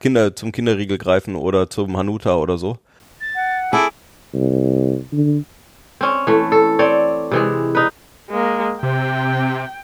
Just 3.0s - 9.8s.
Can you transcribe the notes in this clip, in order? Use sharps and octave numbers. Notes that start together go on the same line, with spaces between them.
A6
F#5
E4 G#4 A4 D6
C2
D3
C4 C#4
E3 A3
A4
C4 C#5 D5
C3 E3 G#3
D#4 B4
G#3 A#3
C3 G5